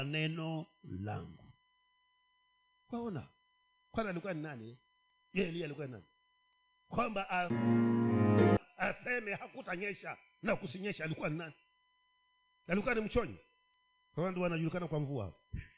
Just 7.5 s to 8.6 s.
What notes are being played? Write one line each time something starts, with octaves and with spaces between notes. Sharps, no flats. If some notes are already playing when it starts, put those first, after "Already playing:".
Already playing: A#2 C#3 G#3 C#4 F4
G#2
F3 A#3 F4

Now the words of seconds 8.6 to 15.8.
aseme hakutanyesha na kusinyesha alikuwa ni nani? Alikuwa ni mchonyi? Ndio wanajulikana kwa mvua.